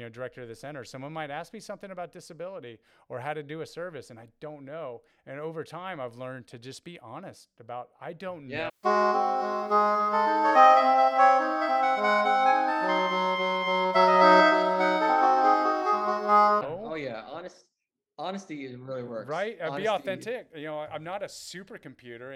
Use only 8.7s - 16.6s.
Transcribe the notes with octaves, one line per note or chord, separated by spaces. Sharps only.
G#3 F#4
C4
G#3
G#3 G#4
G#3
A4
D#4
C#5
C4 D#5
E5
C4
E5
C4
C#5
D#4
E5
C4
F#5
G#3
F#5
C4 F#5
G#5
D#4
A5
F#3
C6
F#3
F#3
F#3
F#3 E5
D#5
D#4 E5
F#3
D#4 F#5
A4
C4
F#4
D#4
G#4
F#4
G#4
G#3
F#4
G#3
G#4